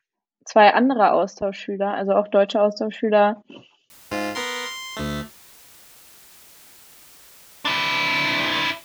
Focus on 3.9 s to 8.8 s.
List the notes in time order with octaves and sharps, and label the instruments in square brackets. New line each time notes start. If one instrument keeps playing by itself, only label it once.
[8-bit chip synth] G#2 F4
B3 A#4 C6
C6
D2 A3
[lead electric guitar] D4 E4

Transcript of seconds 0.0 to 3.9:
zwei andere Austauschschüler, also auch deutsche Austauschschüler,